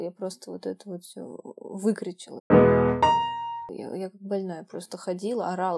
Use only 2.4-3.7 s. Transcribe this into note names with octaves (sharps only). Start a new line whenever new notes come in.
E2 B2 G#3 B3
A#5